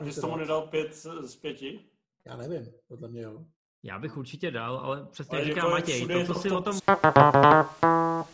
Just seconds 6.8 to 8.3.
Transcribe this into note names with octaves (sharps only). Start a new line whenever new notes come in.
G3
D#3
C#3
D3
C#3
D3
D#3
E3